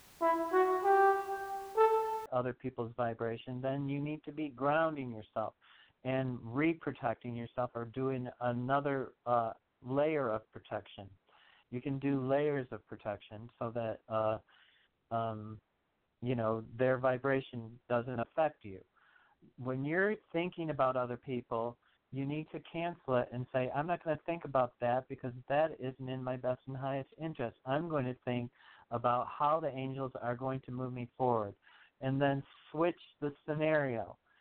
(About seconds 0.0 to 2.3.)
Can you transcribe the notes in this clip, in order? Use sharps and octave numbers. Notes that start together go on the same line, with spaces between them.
E4
F#4
G4
A4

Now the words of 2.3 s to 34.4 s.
other people's vibration, then you need to be grounding yourself and re-protecting yourself or doing another uh, layer of protection. You can do layers of protection so that uh, um, you know their vibration doesn't affect you. When you're thinking about other people, you need to cancel it and say, I'm not going to think about that because that isn't in my best and highest interest. I'm going to think about how the angels are going to move me forward. And then switch the scenario